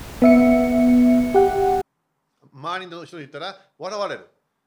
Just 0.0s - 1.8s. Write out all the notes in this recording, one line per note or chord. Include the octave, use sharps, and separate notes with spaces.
B3 E5 C#7
G4 F#5